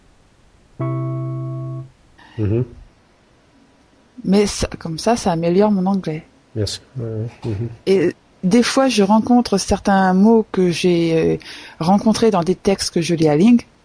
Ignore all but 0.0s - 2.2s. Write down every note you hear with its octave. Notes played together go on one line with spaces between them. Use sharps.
C3 E4 E5 C#6